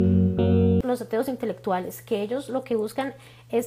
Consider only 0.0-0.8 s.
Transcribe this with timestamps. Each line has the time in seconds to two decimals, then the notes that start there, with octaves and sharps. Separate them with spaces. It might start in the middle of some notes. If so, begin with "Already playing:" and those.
Already playing: F#2 F#3 A#3
0.37 F#2 F#3 A#3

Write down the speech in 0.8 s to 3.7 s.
los ateos intelectuales, que ellos lo que buscan es